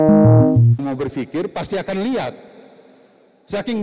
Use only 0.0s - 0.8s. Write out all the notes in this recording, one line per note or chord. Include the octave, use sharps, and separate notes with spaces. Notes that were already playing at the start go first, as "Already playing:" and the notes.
Already playing: D#3
G#3
A#2
C4
A#2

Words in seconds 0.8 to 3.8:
mau berpikir pasti akan lihat. Saking